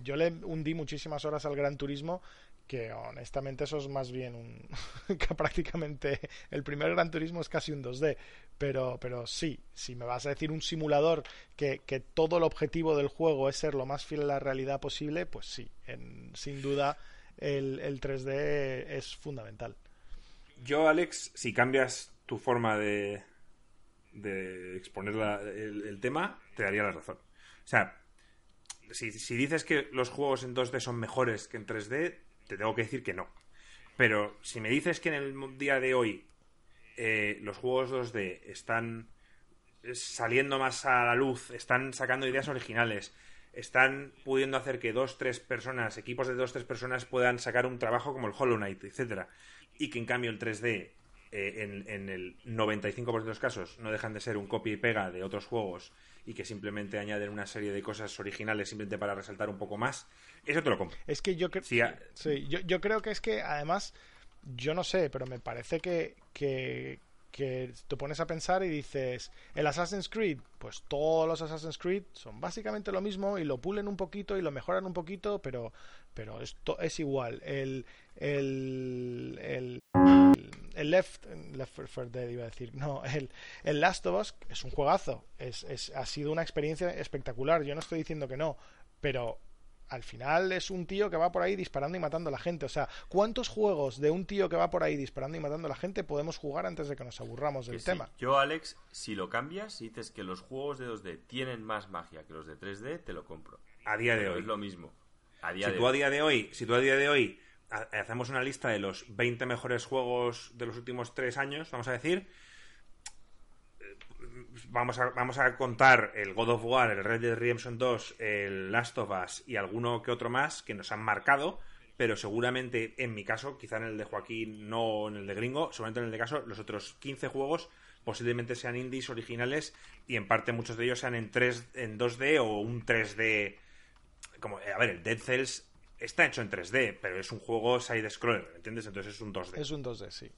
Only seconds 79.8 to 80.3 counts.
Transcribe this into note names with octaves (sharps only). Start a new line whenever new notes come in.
F#2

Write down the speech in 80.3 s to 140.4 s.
el, Left, Left 4 Dead iba a decir, no, el, el Last of Us es un juegazo, es, es, ha sido una experiencia espectacular, yo no estoy diciendo que no, pero al final es un tío que va por ahí disparando y matando a la gente. O sea, ¿cuántos juegos de un tío que va por ahí disparando y matando a la gente podemos jugar antes de que nos aburramos del tema? Yo, Alex, si lo cambias y dices que los juegos de 2D tienen más magia que los de 3D, te lo compro. A día de hoy. Es lo mismo. A si tú a día de hoy, si tú a día de hoy hacemos una lista de los 20 mejores juegos de los últimos 3 años, vamos a decir, vamos a, vamos a contar el God of War, el Red Dead Redemption 2, el Last of Us y alguno que otro más que nos han marcado, pero seguramente en mi caso, quizá en el de Joaquín, no en el de Gringo, seguramente en el de caso, los otros 15 juegos posiblemente sean indies originales y en parte muchos de ellos sean en 3 en 2D o un 3D como a ver, el Dead Cells está hecho en 3D, pero es un juego side-scroller, ¿entiendes? Entonces es un 2D. Es un 2D, sí.